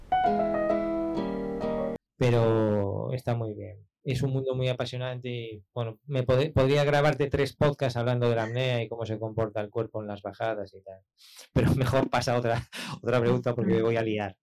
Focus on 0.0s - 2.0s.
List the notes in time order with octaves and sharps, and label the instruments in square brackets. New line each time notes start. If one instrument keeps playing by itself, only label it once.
[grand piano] F#5
[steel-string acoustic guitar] E3 G#3 B3 E4 [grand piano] F5
[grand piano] E5
D#5
[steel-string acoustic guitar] E3 G#3 B3 E4 [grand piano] E5
[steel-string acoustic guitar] D#3 G3 A#3 C#4
[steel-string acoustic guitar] D#3 G3 A#3 C#4 [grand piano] D#5
[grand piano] C#5